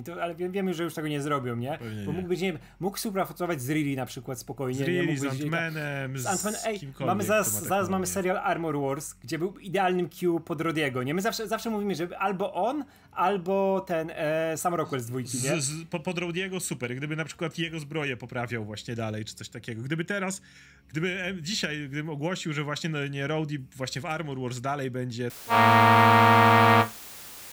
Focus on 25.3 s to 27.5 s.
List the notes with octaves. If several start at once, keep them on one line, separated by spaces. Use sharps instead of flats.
A2 A#3